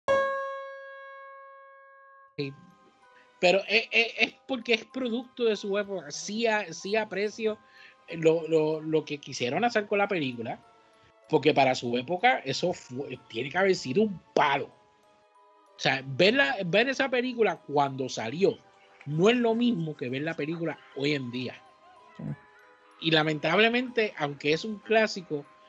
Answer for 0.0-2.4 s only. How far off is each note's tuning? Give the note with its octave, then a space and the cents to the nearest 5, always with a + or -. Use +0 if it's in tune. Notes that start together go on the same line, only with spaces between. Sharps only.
C#5 -30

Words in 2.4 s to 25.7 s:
Y, pero es, es- es porque es producto de su época. Sí, a- sí aprecio lo, lo- lo que quisieron hacer con la película. Porque para su época eso fue- tiene que haber sido un palo. O sea, ver, la- ver esa película cuando salió no es lo mismo que ver la película hoy en día. Y lamentablemente, aunque es un clásico,